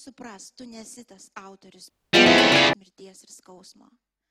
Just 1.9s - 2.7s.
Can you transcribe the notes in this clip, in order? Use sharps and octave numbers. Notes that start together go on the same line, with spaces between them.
F3 G3 G#3 B3
F2 E4
C#5 A5 B5
F2 C#3 D5 G#5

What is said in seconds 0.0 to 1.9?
supras, tu nesi tas autorius